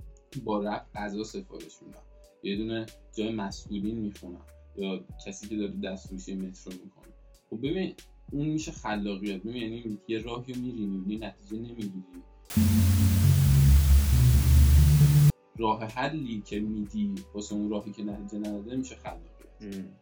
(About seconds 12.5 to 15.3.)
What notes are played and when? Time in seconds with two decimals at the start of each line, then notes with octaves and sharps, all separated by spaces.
12.56 F#2 A3
12.78 F#2
13.01 F#2
13.23 C#3
13.45 C#2
13.68 C#2
13.89 C#2
14.12 B2
14.33 D2
14.55 D2
14.78 D3
15.00 D3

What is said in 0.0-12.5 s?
با رپ غذا سفارش میدم. یه دونه جای مسئولین می‌خونم. یا کسی که داره دستوشی مترو می‌کنه. خب ببین اون میشه خلاقیت. ببین یعنی یه راهی میری می‌بینی نتیجه نمی‌گیری.